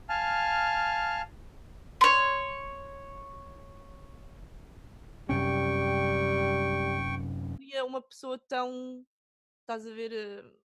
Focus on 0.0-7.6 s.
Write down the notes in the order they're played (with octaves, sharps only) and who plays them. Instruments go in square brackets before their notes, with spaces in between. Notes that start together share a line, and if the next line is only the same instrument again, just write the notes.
[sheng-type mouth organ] F5 G#5 A5 F6
[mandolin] C#5 C6
[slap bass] F#2 C3 C#4 [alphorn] G3 [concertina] G5 C#6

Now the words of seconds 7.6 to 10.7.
seria uma pessoa tão, estás a ver, eh,